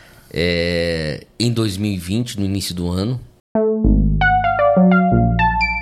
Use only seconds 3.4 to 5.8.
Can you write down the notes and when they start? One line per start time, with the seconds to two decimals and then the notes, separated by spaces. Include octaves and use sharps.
3.55 A3
3.84 G#1
4.21 F#5
4.44 F5
4.59 D5
4.77 F#3
4.91 F5
5.12 A#1
5.39 A5
5.61 D7